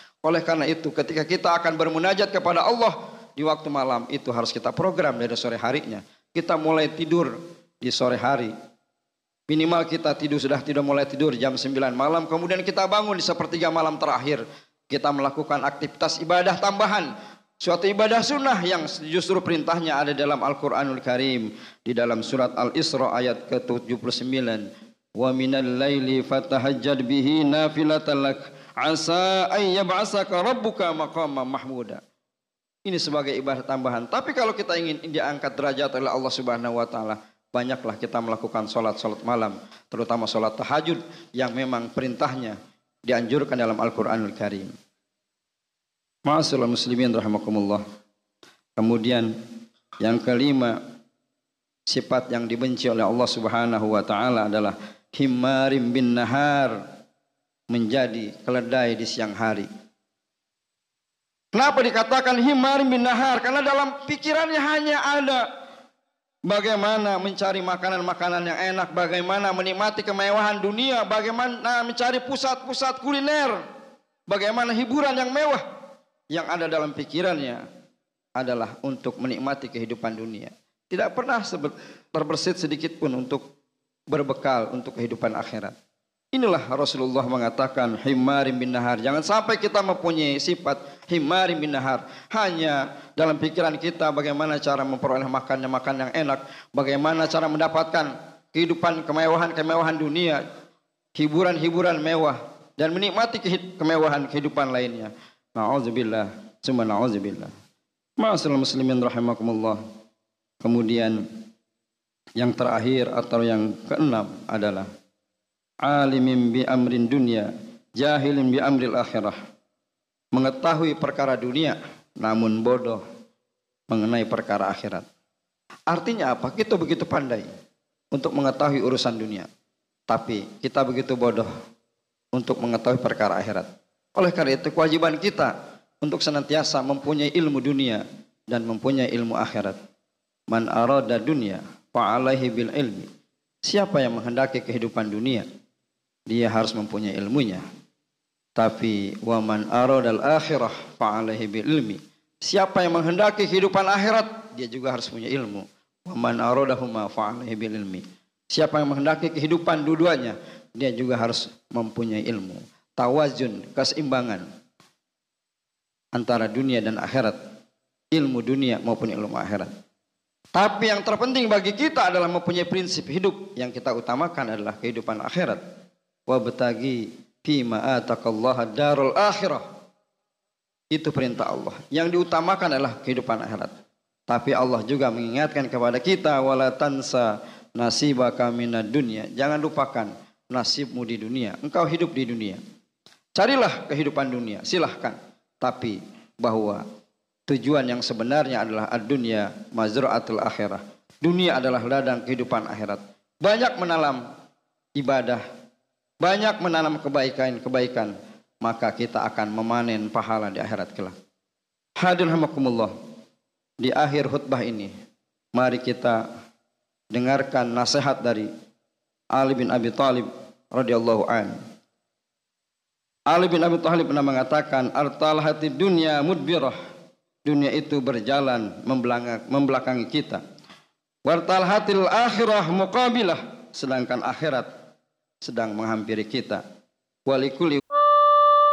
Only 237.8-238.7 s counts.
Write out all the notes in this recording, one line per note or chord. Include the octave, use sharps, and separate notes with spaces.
D5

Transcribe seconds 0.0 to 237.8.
Oleh karena itu, ketika kita akan bermunajat kepada Allah di waktu malam, itu harus kita program dari sore harinya. Kita mulai tidur di sore hari. Minimal kita tidur sudah tidak mulai tidur jam 9 malam, kemudian kita bangun di sepertiga malam terakhir. Kita melakukan aktivitas ibadah tambahan Suatu ibadah sunnah yang justru perintahnya ada dalam Al-Quranul Karim. Di dalam surat Al-Isra ayat ke-79. Wa minal layli fatahajjad bihi nafilatalak asa ayyab'asaka rabbuka maqama mahmuda. Ini sebagai ibadah tambahan. Tapi kalau kita ingin diangkat derajat oleh Allah Subhanahu wa taala, banyaklah kita melakukan salat-salat malam, terutama salat tahajud yang memang perintahnya dianjurkan dalam Al-Qur'anul Karim. Ma'asyiral muslimin rahimakumullah. Kemudian yang kelima sifat yang dibenci oleh Allah Subhanahu wa taala adalah himarim bin nahar menjadi keledai di siang hari. Kenapa dikatakan himarim bin nahar? Karena dalam pikirannya hanya ada bagaimana mencari makanan-makanan yang enak, bagaimana menikmati kemewahan dunia, bagaimana mencari pusat-pusat kuliner, bagaimana hiburan yang mewah yang ada dalam pikirannya adalah untuk menikmati kehidupan dunia. Tidak pernah terbersit sedikit pun untuk berbekal untuk kehidupan akhirat. Inilah Rasulullah mengatakan himarim bin nahar. Jangan sampai kita mempunyai sifat himarim bin nahar. Hanya dalam pikiran kita bagaimana cara memperoleh makannya makan yang enak. Bagaimana cara mendapatkan kehidupan kemewahan-kemewahan dunia. Hiburan-hiburan mewah. Dan menikmati kemewahan kehidupan lainnya. Na'udzubillah. Cuma na'udzubillah. Ma'asal muslimin rahimakumullah. Kemudian yang terakhir atau yang keenam adalah alimin bi amrin dunia, jahilin bi amril akhirah. Mengetahui perkara dunia namun bodoh mengenai perkara akhirat. Artinya apa? Kita begitu pandai untuk mengetahui urusan dunia, tapi kita begitu bodoh untuk mengetahui perkara akhirat. Oleh karena itu kewajiban kita untuk senantiasa mempunyai ilmu dunia dan mempunyai ilmu akhirat. Man arada dunia fa'alaihi bil ilmi. Siapa yang menghendaki kehidupan dunia, dia harus mempunyai ilmunya. Tapi wa man aradal akhirah fa'alaihi bil ilmi. Siapa yang menghendaki kehidupan akhirat, dia juga harus punya ilmu. Wa man aradahuma fa'alaihi bil ilmi. Siapa yang menghendaki kehidupan dua-duanya, dia juga harus mempunyai ilmu tawazun, keseimbangan antara dunia dan akhirat, ilmu dunia maupun ilmu akhirat. Tapi yang terpenting bagi kita adalah mempunyai prinsip hidup yang kita utamakan adalah kehidupan akhirat. Wa betagi fima ataqallaha darul akhirah. Itu perintah Allah. Yang diutamakan adalah kehidupan akhirat. Tapi Allah juga mengingatkan kepada kita wala tansa nasibaka minad dunya. Jangan lupakan nasibmu di dunia. Engkau hidup di dunia. Carilah kehidupan dunia, silahkan. Tapi bahwa tujuan yang sebenarnya adalah dunia mazra'atul akhirah. Dunia adalah ladang kehidupan akhirat. Banyak menanam ibadah, banyak menanam kebaikan-kebaikan, maka kita akan memanen pahala di akhirat kelak. Hadirin hamakumullah. Di akhir khutbah ini, mari kita dengarkan nasihat dari Ali bin Abi Thalib radhiyallahu anhu Ali bin Abi Thalib pernah mengatakan, "Artal hati dunia mudbirah." Dunia itu berjalan membelakangi kita. Wartalhatil akhirah muqabilah sedangkan akhirat sedang menghampiri kita. Walikuli